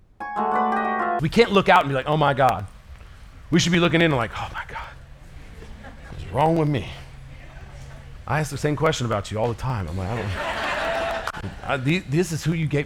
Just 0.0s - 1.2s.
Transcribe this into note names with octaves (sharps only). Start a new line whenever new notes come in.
G#5 C#6
G#3 A3 F#4
B4 D5 F#5
G4 D#5
F#4
F4 E5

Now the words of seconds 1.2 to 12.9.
We can't look out and be like, oh my God. We should be looking in and like, oh my God. Wrong with me? I ask the same question about you all the time. I'm like, I don't I, This is who you gave.